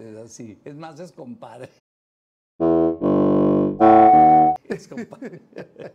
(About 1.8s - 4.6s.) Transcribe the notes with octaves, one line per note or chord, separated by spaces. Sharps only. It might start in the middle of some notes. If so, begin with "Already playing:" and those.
E2
G1
A2 F#5
D#2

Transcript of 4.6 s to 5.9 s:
Es compadre.